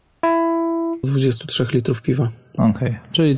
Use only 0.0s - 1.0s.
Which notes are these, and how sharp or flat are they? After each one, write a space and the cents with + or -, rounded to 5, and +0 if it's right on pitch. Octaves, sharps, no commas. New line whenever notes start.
E4 +15